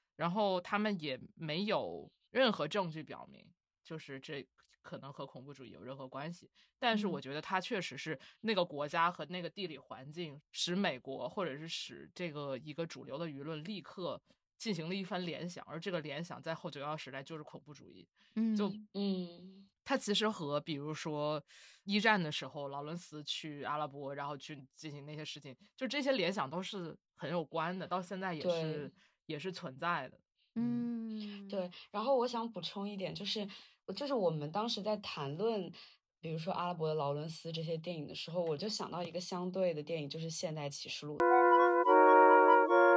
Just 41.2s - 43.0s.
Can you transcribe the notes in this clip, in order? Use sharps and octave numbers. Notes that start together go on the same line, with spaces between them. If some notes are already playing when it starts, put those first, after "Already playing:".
Already playing: F4 B4
F#5
B5
C#6
D#4 F#4 A#4 C#5 B5
C#6
B5
B5
F4 A#4 C#5 C#6